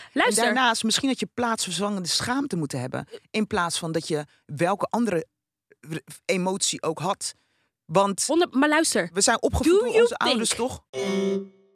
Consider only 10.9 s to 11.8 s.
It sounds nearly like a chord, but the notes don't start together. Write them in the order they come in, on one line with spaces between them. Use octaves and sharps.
C3 B3 G3 F#3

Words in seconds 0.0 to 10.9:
Luister, En daarnaast, misschien had je plaatsvervangende schaamte moeten hebben. In plaats van dat je welke andere emotie ook had. Want maar luister. we zijn opgevoed Do door onze ouders, toch?